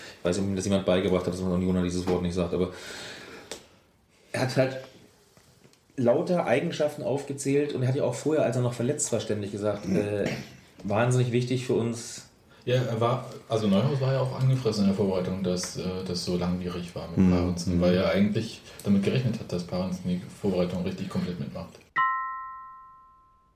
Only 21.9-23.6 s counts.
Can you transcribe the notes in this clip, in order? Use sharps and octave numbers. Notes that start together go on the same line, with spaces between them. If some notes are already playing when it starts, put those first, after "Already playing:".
C6 E6 A#6 B6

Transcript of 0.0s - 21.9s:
Ich weiß nicht, ob ihm das jemand beigebracht hat, dass man Unioner dieses Wort nicht sagt, aber er hat halt lauter Eigenschaften aufgezählt und er hat ja auch vorher, als er noch verletzt war, ständig gesagt, äh, wahnsinnig wichtig für uns, Ja, er war, also Neuhaus war ja auch angefressen in der Vorbereitung, dass äh, das so langwierig war mit Mhm. Parensen, weil er eigentlich damit gerechnet hat, dass Parensen die Vorbereitung richtig komplett mitmacht.